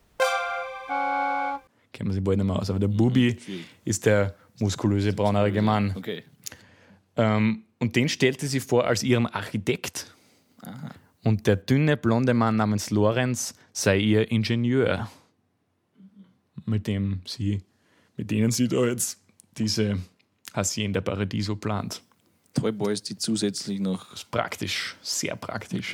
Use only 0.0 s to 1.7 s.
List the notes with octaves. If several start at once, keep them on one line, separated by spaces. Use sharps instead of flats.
C5 F5 G5 D6
C#4 F#5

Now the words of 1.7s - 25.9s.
Kennen wir sie bald nicht mehr aus. Aber der Bubi schwierig. ist der muskulöse, braunhaarige Mann. Okay. Ähm, und den stellte sie vor als ihren Architekt. Und der dünne, blonde Mann namens Lorenz sei ihr Ingenieur. Mit dem sie, mit denen sie da jetzt diese Hacienda Paradiso plant. Toy Boys, die zusätzlich noch Das praktisch, sehr praktisch.